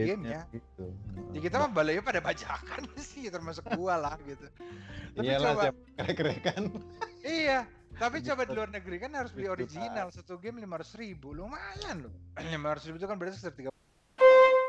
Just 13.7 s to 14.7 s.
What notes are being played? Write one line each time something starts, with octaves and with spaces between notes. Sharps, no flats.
C5